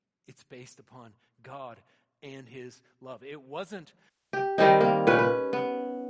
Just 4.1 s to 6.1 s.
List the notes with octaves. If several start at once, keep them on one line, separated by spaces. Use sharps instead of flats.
G4
D#3 G3 C4 D#4
A#3
A#2 C#4 B4
B4
B3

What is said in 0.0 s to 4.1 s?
It's based upon God and his love. It wasn't